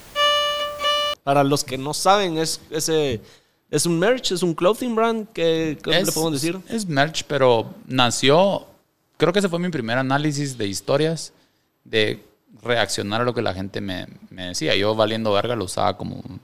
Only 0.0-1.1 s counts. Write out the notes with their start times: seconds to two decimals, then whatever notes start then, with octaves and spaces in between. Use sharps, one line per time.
0.16 D5
0.79 D5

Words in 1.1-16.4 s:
Para los que no saben, es ese es un merch, es un clothing brand que ¿cómo le podemos decir? Es merch, pero nació, creo que ese fue mi primer análisis de historias, de reaccionar a lo que la gente me, me decía. Yo valiendo verga lo usaba como,